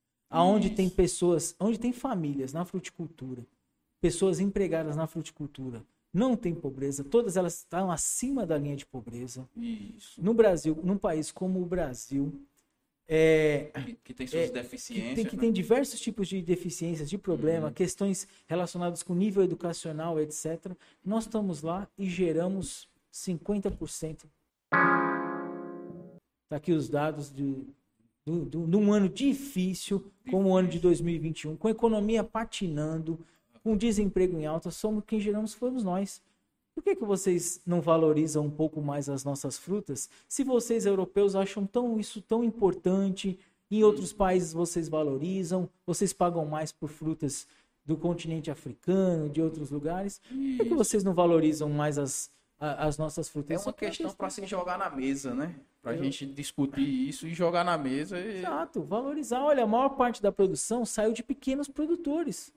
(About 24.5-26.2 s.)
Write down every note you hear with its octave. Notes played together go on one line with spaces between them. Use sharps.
E3 F3 G#3 C#4